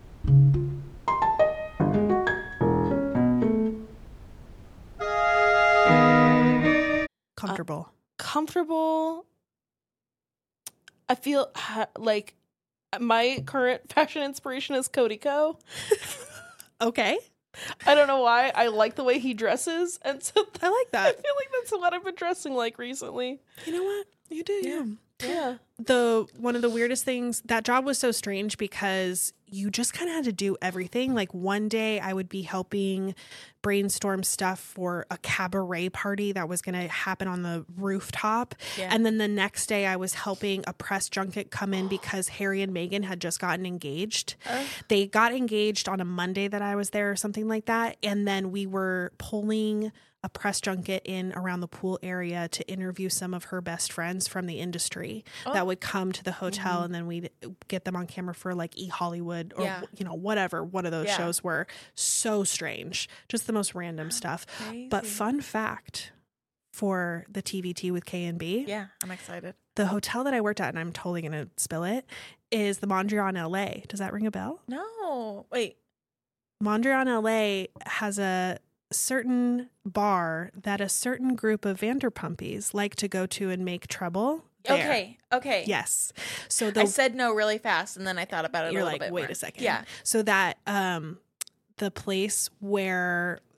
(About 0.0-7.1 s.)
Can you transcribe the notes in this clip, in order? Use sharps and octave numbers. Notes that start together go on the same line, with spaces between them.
C#3 D#4
F4
C6
A5
D#5
G1
G#3
F#4
G#6
E1
C#4
B2
A3
G#4 D#5 F5
D#3 B3
D#4 D5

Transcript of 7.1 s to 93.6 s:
comfortable comfortable. I feel ha- like my current fashion inspiration is Cody Ko. okay I don't know why. I like the way he dresses, and so i like that. I feel like that's what I've been dressing like recently. you know what you do Yeah. yeah. Yeah. the one of the weirdest things that job was so strange because you just kind of had to do everything like one day i would be helping brainstorm stuff for a cabaret party that was going to happen on the rooftop Yeah. and then the next day i was helping a press junket come in because harry and meghan had just gotten engaged Oh. they got engaged on a monday that i was there or something like that and then we were pulling a press junket in around the pool area to interview some of her best friends from the industry Oh. that would come to the hotel mm-hmm. and then we'd get them on camera for like e Hollywood or Yeah. you know whatever one of those Yeah. shows were so strange just the most random stuff but fun fact for the TVT with K and B Yeah, I'm excited. the hotel that I worked at and I'm totally going to spill it is the Mondrian LA does that ring a bell No, wait. Mondrian LA has a certain bar that a certain group of Vanderpumpies like to go to and make trouble. there. Okay, okay. Yes. So the I said no really fast, and then I thought about it. you're a little like, bit wait more. a second. Yeah. So that um the place where